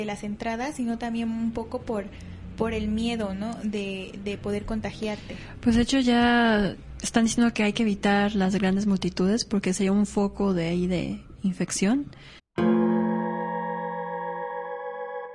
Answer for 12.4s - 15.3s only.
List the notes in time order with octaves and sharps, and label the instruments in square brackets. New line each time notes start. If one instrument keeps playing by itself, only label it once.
[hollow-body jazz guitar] F3 [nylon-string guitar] A3 [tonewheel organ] B4 C#5 G#5 [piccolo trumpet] A#5